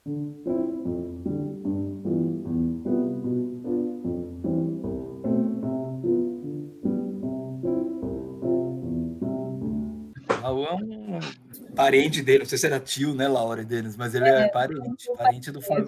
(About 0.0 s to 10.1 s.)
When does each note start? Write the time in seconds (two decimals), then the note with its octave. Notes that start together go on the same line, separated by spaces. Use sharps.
0.06 D3
0.46 F3 C4 E4
0.85 F2
1.26 D3 G3
1.65 G2
2.05 E3 G3 B3 F4
2.45 E2
2.85 C3 G3 B3 F4
3.24 B2
3.64 B3 D4 F4
4.05 F2
4.44 E3 G3 C4
4.84 C2
5.24 B2 A3 C4
5.63 C3
6.04 F3 B3 F4
6.42 D3
6.83 G3 B3
7.23 C3
7.63 F3 C4 E4
8.02 C2
8.42 C3 F3 C4 F4
8.83 E2
9.21 C3 G3
9.61 D2